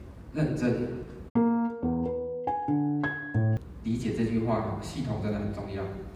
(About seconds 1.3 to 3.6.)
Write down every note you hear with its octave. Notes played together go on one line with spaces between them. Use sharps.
A#3
E2
B4
G#5
D3
G#6
A2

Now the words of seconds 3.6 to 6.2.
理解这句话哈。系统真的很重要。